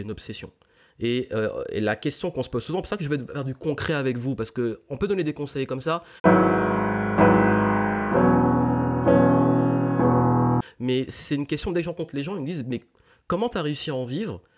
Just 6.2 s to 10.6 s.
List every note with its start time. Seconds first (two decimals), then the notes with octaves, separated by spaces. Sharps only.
6.24 G#1 G#2 F#3 E4 B4
7.18 G#1 G#2 F#3 E4 B4
8.12 E1 E2 B2 F#3 C#4
9.06 E1 E2 B2 F#3 C#4
9.99 E1 E2 B2